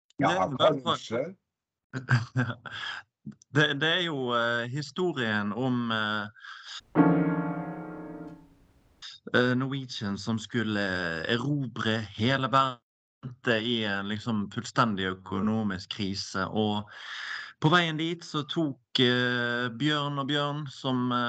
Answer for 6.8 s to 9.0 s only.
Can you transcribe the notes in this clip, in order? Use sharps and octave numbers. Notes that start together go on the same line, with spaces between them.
E2 D3 D#3 F3 C#4 D#4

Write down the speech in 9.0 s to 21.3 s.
Norwegian som skulle erobre hele verden i en liksom fullstendig økonomisk krise. Og på veien dit så tok eh, Bjørn og Bjørn, som